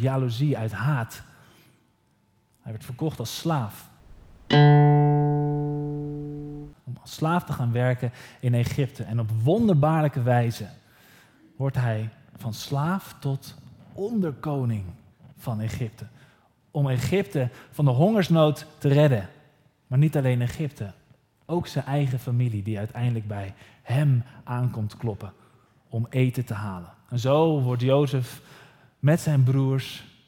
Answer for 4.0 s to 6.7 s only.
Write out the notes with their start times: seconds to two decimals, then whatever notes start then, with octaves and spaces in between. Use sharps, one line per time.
4.50 D3 B5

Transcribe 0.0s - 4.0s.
jaloezie, uit haat. Hij werd verkocht als slaaf,